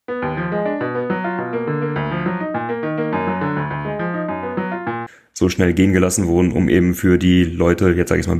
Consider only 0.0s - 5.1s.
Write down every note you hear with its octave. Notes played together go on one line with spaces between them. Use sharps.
B3
D#2
F3
G#3
D4
B2
B3
F#3
F4
B2
A#3
D3
A#3
D2
F3
F#3
D#4
A#2
A#3
D#3
A#3
F#2
F#3
D3
D2
D2
G#3
F3
D#4
F#2
B3
F#3
F4
A#2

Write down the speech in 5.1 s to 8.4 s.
so schnell gehen gelassen wurden, um eben für die Leute, jetzt sage ich mal ein